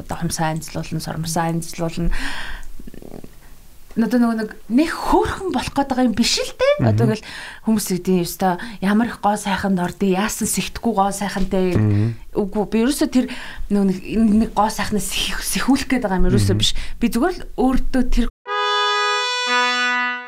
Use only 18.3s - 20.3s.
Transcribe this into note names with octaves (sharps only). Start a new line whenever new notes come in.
G#4 B4
B3